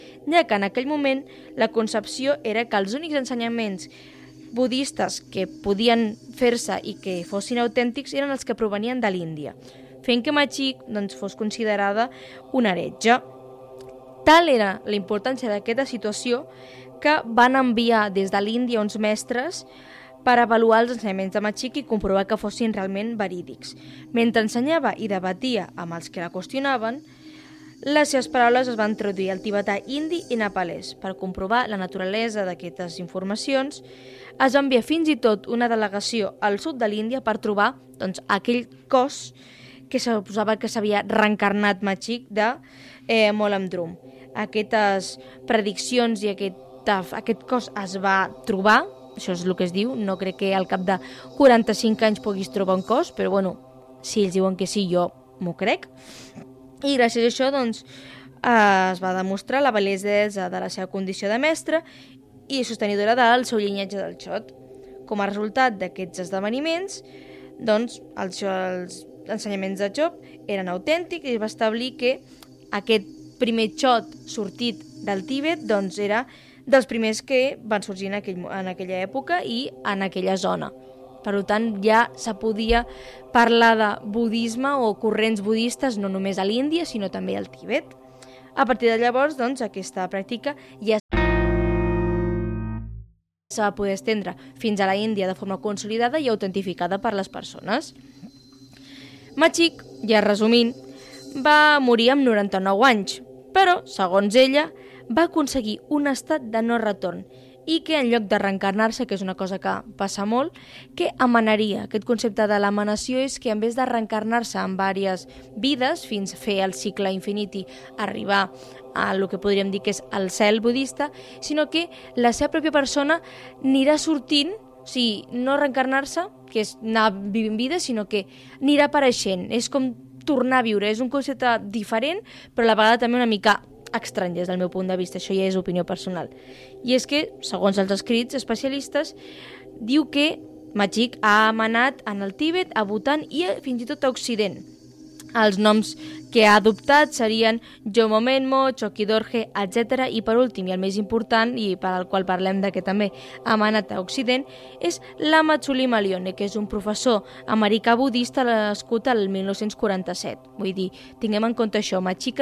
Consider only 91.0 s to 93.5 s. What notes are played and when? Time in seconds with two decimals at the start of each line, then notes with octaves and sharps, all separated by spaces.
91.13 A1 A2 F3 D#4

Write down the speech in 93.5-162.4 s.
se va poder estendre fins a la Índia de forma consolidada i autentificada per les persones. Machik, ja resumint, va morir amb 99 anys, però, segons ella, va aconseguir un estat de no retorn i que en lloc de reencarnar-se, que és una cosa que passa molt, que emanaria. Aquest concepte de l'emanació és que en vez de reencarnar-se en diverses vides fins a fer el cicle infinit i arribar a el que podríem dir que és el cel budista, sinó que la seva pròpia persona anirà sortint o sigui, no reencarnar-se, que és anar vivint vida, sinó que anirà apareixent. És com tornar a viure. És un concepte diferent, però a la vegada també una mica estrany des del meu punt de vista, això ja és opinió personal. I és que, segons els escrits especialistes, diu que Machik ha amanat en el Tíbet, a Bhutan i fins i tot a Occident. Els noms que ha adoptat serien Jomo Menmo, Choki Dorje, etc. I per últim, i el més important, i per al qual parlem de que també ha manat a Occident, és Lama Tsulima Lione, que és un professor americà budista nascut al 1947. Vull dir, tinguem en compte això, Machik